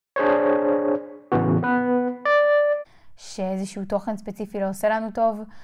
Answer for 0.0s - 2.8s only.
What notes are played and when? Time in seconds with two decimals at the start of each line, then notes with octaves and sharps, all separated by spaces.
0.16 D4 G#4 C5 C#5
1.32 A1 C#3 E3 B3 F#4
1.63 B3 B4
2.25 D5